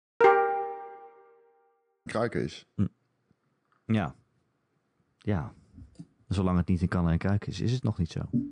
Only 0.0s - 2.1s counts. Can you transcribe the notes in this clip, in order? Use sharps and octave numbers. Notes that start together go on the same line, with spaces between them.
G4 A#4